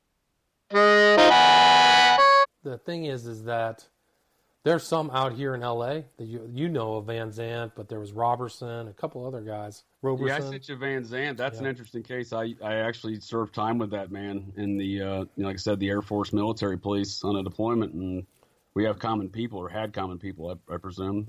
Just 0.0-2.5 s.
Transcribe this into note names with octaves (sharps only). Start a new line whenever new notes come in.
G#3 D#5
D#4 F4 C5
F#5 G#5 B5
C#5